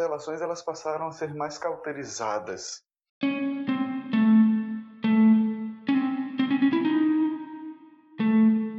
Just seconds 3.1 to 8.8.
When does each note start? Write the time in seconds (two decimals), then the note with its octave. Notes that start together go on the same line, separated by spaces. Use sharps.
3.23 C#4
3.69 C4
4.13 A3
5.04 A3
5.89 C#4
5.94 C4
6.39 C4
6.51 C#4
6.62 C#4
6.73 E4
6.85 D#4
8.20 A3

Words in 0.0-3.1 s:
relações elas passaram a ser mais cauterizadas.